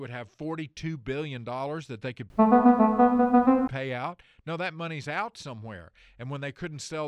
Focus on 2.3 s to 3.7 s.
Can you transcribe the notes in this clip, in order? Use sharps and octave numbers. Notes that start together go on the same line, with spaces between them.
A3
B3
B3
A3
B3
B3
B3
C4